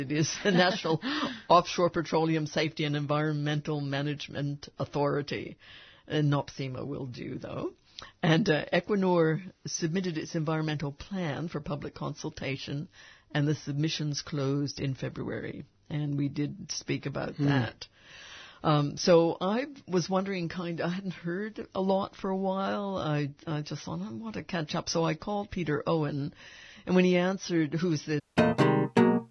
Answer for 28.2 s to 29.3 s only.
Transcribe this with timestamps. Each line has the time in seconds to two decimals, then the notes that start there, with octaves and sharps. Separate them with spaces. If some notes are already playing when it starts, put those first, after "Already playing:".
28.38 E2 A#2 A3 D#5
28.58 C3 D#3 G3 G#3
28.97 B2 F#3 G#3 A#3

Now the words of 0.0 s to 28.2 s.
it is. The National Offshore Petroleum Safety and Environmental Management Authority. And NOPSEMA will do though. And uh, Equinor submitted its environmental plan for public consultation and the submissions closed in February. And we did speak about Hmm. that. Um, so I was wondering, kind I hadn't heard a lot for a while. I, I just thought I want to catch up. So I called Peter Owen, and when he answered, who's the